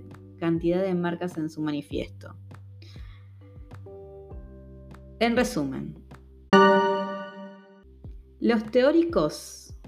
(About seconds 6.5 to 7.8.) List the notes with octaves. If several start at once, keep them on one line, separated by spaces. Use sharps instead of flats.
G3 D5 A#5 F#6